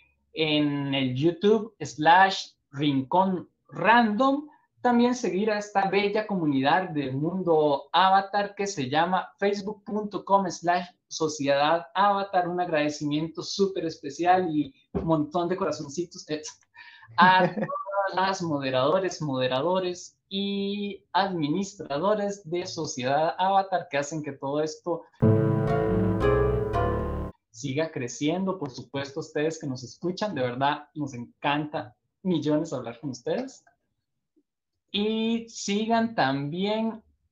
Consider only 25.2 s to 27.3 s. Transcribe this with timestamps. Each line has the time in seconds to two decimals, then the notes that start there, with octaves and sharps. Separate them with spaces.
25.22 A2 C#3 E3 G#3
25.67 A1 E3 F#4 F5
25.89 A1 G#2 F#3
26.20 B1 C4 G#4 D5
26.73 D1 F4 G4 B4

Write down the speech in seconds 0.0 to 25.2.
en el YouTube slash Rincón Random, también seguir a esta bella comunidad del mundo avatar que se llama facebook.com slash sociedad avatar. Un agradecimiento súper especial y un montón de corazoncitos eh, a todas las moderadores, moderadores y administradores de sociedad avatar que hacen que todo esto